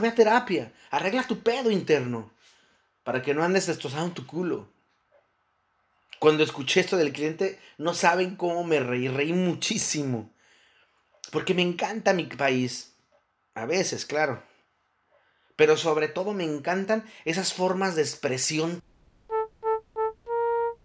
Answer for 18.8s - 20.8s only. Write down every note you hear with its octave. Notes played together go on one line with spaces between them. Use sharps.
A4
A4
A4
A#4